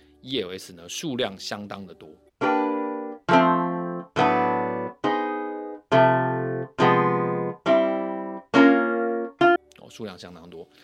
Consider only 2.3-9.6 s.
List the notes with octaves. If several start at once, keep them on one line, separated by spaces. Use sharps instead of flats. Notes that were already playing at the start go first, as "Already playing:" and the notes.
A#3 D4 G4 B4
F3 A3 C4
A2 F#3 B3 D4
B3 D#4 G#4 C5
C3 F3 A3
C3 F3 G#3 B3
G3 C4 E4
A#3 C#4 F4 A#4
F4